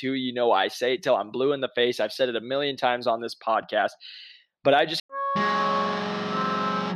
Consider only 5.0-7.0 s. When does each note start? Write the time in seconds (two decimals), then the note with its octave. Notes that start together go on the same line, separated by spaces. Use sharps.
5.12 C#5
5.36 F#3 G#3
6.31 C4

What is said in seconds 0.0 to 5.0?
who you know. I say it till I'm blue in the face. I've said it a million times on this podcast. But I just